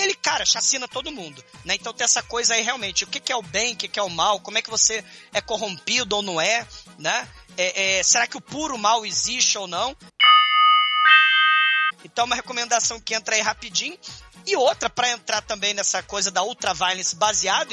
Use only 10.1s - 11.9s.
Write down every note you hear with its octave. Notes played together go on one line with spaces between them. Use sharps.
D#6 A6 C7 C#7 F#7
G6 A#6 C7 E7 G7